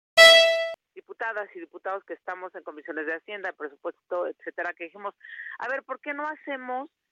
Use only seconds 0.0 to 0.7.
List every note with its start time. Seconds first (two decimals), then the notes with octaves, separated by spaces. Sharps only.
0.18 E5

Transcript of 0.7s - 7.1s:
diputadas y diputados que estamos en comisiones de Hacienda, presupuesto, etcétera, que dijimos, a ver, ¿por qué no hacemos